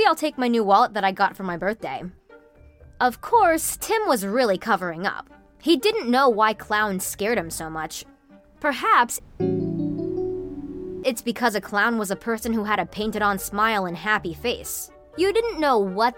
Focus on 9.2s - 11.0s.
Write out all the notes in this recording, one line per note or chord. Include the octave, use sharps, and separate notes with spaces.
A2 E3 G3 C#4 F#4
E4
D4
E4
F#4